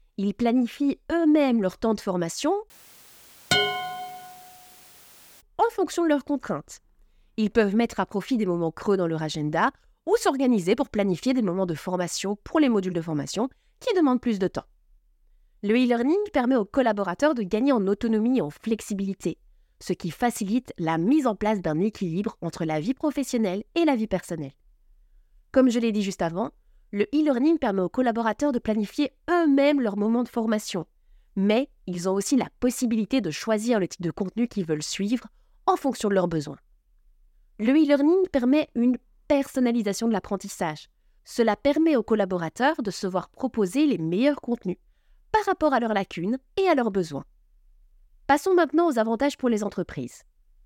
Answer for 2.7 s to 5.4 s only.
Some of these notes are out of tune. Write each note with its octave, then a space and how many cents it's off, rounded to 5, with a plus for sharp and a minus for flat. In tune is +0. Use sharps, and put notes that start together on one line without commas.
F#5 -20 C6 +0